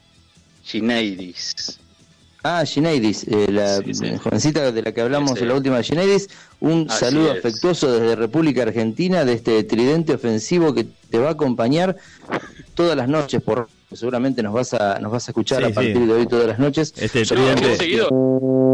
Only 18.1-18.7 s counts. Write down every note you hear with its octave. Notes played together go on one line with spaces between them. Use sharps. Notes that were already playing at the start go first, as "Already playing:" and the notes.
Already playing: C3
C3